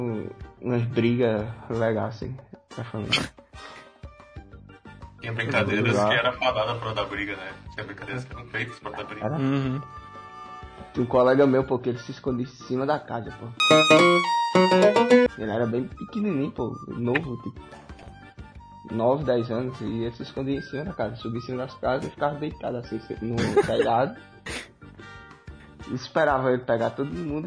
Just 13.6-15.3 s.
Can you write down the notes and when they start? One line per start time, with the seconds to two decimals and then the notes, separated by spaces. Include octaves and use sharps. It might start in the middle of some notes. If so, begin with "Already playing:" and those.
Already playing: D#6
13.71 D#3
13.90 D#3
13.99 F3 C#6
14.27 A#5
14.55 F#3 A#5
14.71 F#3
14.82 G#3 B4
14.96 A#3
15.11 B3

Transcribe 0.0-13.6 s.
um- umas brigas legais assim pra família. Tinha brincadeiras que era fadada pra dar briga, né? Tinha brincadeiras que eram feitas pra dar briga. Era? Uhum. Tinha um colega meu, pô, que ele se escondia em cima da casa, pô.